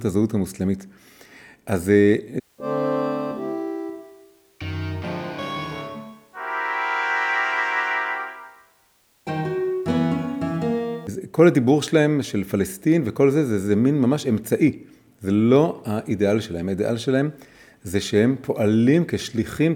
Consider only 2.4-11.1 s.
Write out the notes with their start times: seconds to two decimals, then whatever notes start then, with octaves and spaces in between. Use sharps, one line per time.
2.61 D3 A3 C4 C5 D5
3.37 E4 G4
4.61 F#2 D#3
5.03 A2 D3 F3 G#3
5.38 G2 C#5
5.56 D#2
5.71 A3
6.36 C4 E4 F#4 G4 A#4
9.27 D#3 D#4 C5 G5
9.45 F#4
9.86 E3 B3 C#5
10.11 C#4
10.41 E3
10.62 A#3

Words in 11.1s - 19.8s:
כל הדיבור שלהם של פלסטין וכל זה, זה, זה מין ממש אמצעי. זה לא האידיאל שלהם, האידיאל שלהם זה שהם פועלים כשליחים,